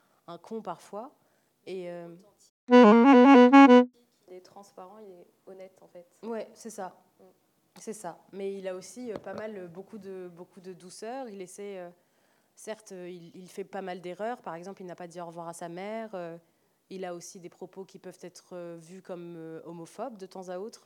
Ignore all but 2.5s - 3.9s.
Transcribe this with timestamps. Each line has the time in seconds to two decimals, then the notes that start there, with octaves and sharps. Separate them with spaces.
2.71 B3
2.84 G#3
2.92 A#3
3.05 C#4
3.14 B3
3.25 C#4
3.35 B3
3.52 C#4
3.67 B3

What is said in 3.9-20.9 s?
il est transparent, il est honnête en fait. Ouais, c'est ça. Mm. C'est ça. Mais il a aussi euh, pas mal, beaucoup de, beaucoup de douceur. Il essaie, euh, certes, il, fait pas mal d'erreurs. Par exemple, il n'a pas dit au revoir à sa mère. il a aussi des propos qui peuvent être vus comme homophobes de temps à autre